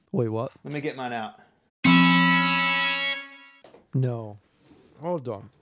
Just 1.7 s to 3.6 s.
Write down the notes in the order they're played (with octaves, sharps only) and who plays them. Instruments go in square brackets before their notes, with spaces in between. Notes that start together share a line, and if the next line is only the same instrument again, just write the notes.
[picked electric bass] F3 C4 [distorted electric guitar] C#4 [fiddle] B5 E6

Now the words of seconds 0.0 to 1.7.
Wait, what? Let me get mine out.